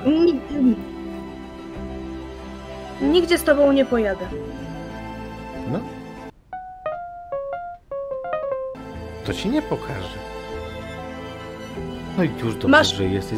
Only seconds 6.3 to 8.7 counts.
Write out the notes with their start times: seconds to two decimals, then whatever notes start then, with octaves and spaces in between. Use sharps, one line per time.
6.53 F#5
6.86 D#5
6.92 F5
7.32 C#5
7.53 F5
7.91 C#5
8.11 C5
8.24 F5
8.33 D#5
8.43 C#5
8.52 C5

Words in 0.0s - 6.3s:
Ni- Nigdzie z tobą nie pojadę. No,